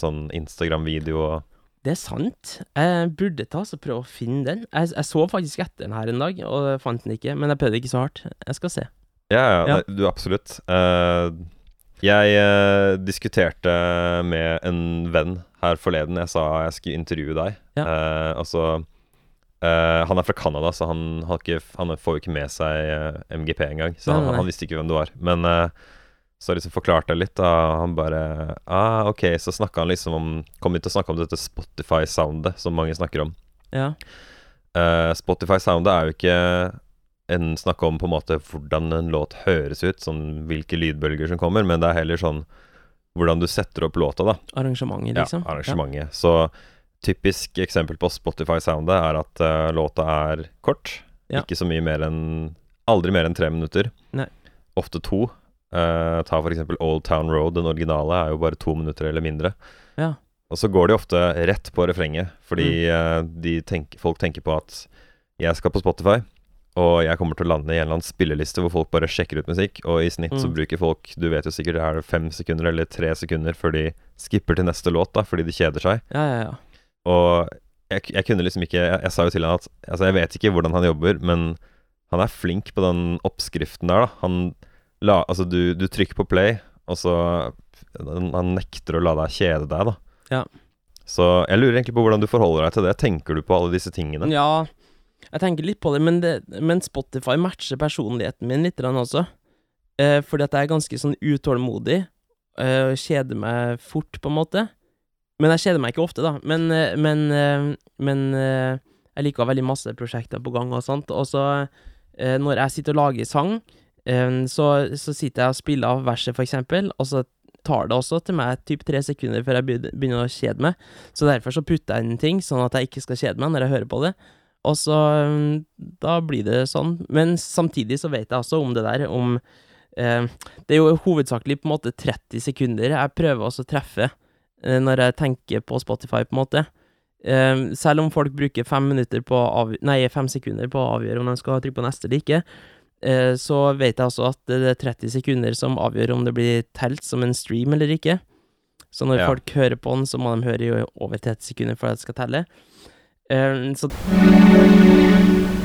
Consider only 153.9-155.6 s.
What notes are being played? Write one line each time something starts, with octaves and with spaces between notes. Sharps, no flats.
F#3 G#3 D4 F#4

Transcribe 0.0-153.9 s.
sånn Instagram-video og Det er sant. Jeg burde ta så prøve å finne den. Jeg, jeg så faktisk etter den her en dag, og fant den ikke. Men jeg prøvde ikke så hardt. Jeg skal se. Ja, ja, Ja. Det, du absolutt. Uh, jeg uh, diskuterte med en venn her forleden. Jeg sa jeg skulle intervjue deg. Ja. Uh, altså Han er fra Canada, så han, har ikke, han får jo ikke med seg MGP engang. Så Nei, han, nei, nei. han visste ikke hvem du var. Men så liksom forklarte jeg litt, da. Han bare ah, Ok, så snakka han liksom om Kom hit og snakka om dette Spotify-soundet som mange snakker om. Ja. Spotify-soundet er jo ikke en snakke om på en måte hvordan en låt høres ut, sånn hvilke lydbølger som kommer, men det er heller sånn hvordan du setter opp låta, da. Arrangementet, liksom. Ja, arrangementet. Så typisk eksempel på Spotify-soundet er at uh, låta er kort. Ja. Ikke så mye mer enn Aldri mer enn tre minutter. Nei. Ofte to. Uh, ta for eksempel Old Town Road, den originale, er jo bare to minutter eller mindre. Ja. Og så går de ofte rett på refrenget, fordi Mm. uh, de tenk, folk tenker på at jeg skal på Spotify, og jeg kommer til å lande i en eller annen spilleliste hvor folk bare sjekker ut musikk, og i snitt så Mm. bruker folk, du vet jo sikkert, er det fem sekunder eller tre sekunder før de skipper til neste låt, da, fordi de kjeder seg. Ja, ja, ja. Og jeg, jeg kunne liksom ikke jeg, jeg sa jo til han at Altså, jeg vet ikke hvordan han jobber, men han er flink på den oppskriften der, da. Han la Altså, du, du trykker på play, og så han, han nekter å la deg kjede deg, da. Ja. Så jeg lurer egentlig på hvordan du forholder deg til det. Tenker du på alle disse tingene? Ja, jeg tenker litt på det, men, det, men Spotify matcher personligheten min litt også. Eh, fordi at jeg er ganske sånn utålmodig, eh, og kjeder meg fort, på en måte. Men jeg kjeder meg ikke ofte, da. Men, eh, men, eh, men eh, jeg liker å ha veldig masse prosjekter på gang og sånt. Og så, når jeg sitter og lager sang, så, så sitter jeg og spiller av verset, for eksempel, og så tar det også til meg typ tre sekunder før jeg begynner å kjede meg. Så derfor så putter jeg inn ting, sånn at jeg ikke skal kjede meg når jeg hører på det. Og så mm, Da blir det sånn. Men samtidig så vet jeg også om det der, om eh, Det er jo hovedsakelig på en måte 30 sekunder jeg prøver også å treffe eh, når jeg tenker på Spotify, på en måte. Eh, selv om folk bruker fem på Nei, fem sekunder på å avgjøre om de skal trykke på neste eller ikke, eh, så vet jeg også at det er 30 sekunder som avgjør om det blir telt som en stream eller ikke. Så når Ja. folk hører på den, så må de høre i over 30 sekunder for at det skal telle. Eh, så